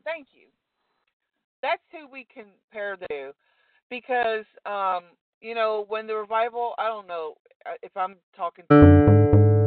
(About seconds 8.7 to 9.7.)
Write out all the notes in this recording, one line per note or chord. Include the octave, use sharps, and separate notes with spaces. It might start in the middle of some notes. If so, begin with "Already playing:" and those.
Already playing: D3
F#2
G#2
G#2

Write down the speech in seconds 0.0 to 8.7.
Thank you. That's who we compare to, because um, you know when the revival. I don't know uh, if I'm talking